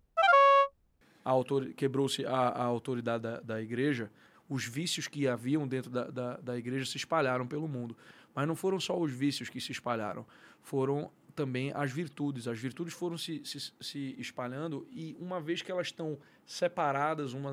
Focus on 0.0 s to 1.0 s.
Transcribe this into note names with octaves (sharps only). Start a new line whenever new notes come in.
E5
G5
F5
C#5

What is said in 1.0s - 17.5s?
a autor, quebrou-se a, a autoridade da, da igreja, os vícios que haviam dentro da, da, da igreja se espalharam pelo mundo. Mas não foram só os vícios que se espalharam, foram também as virtudes. As virtudes foram se, se, se espalhando e uma vez que elas estão separadas uma